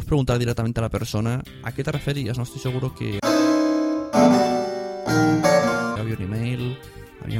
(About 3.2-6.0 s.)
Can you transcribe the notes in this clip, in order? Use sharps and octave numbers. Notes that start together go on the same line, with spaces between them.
C#4 D#4 E4 B4 C5 A5
F2 D3 G#3 A3 B3 D4
G3 F#4 A5
A#1 D#3 A#4 G5
D3 F3 C#5 D5 F#5 A#5
A#3 F4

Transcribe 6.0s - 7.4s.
había un email, había